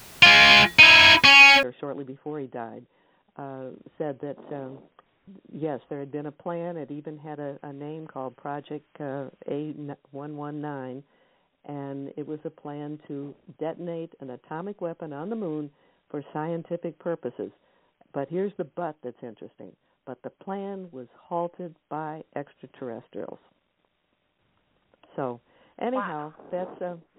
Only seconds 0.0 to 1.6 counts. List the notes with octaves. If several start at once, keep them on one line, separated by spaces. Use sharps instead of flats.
G#3 F4
D#4 E4
C#4